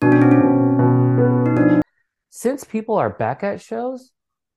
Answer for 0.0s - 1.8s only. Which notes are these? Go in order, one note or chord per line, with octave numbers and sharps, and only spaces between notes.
B2 D4
C#4
C4
C#4
B2
B2
B3
D#4
F3 D4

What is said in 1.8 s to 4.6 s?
Since people are back at shows,